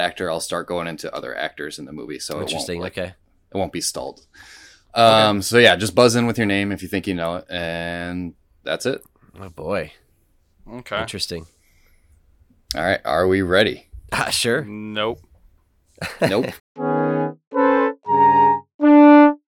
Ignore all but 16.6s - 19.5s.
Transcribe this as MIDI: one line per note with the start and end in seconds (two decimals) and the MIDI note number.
16.79 17.27 51
16.79 17.27 59
16.79 17.27 61
16.79 17.27 68
17.54 17.87 61
17.54 17.87 69
17.54 17.87 71
17.54 17.87 72
18.08 18.55 43
18.08 18.55 49
18.08 18.55 68
18.08 18.55 80
18.08 18.55 82
18.82 19.26 62